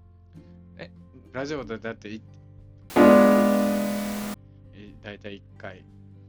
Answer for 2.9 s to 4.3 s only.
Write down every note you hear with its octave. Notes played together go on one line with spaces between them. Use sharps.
G#3 B3 D4 F4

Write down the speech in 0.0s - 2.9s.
え？ラジオでだっていい